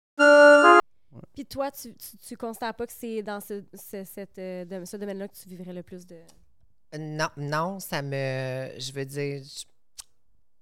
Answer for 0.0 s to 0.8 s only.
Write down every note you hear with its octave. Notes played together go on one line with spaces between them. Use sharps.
D4 F6
F4 G#4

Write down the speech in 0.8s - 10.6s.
Puis toi, tu, tu, tu constates pas que c'est dans ce, ce, cette, euh, de- ce domaine-là que tu vivrais le plus de. Non, non, ça me. Je veux dire. je-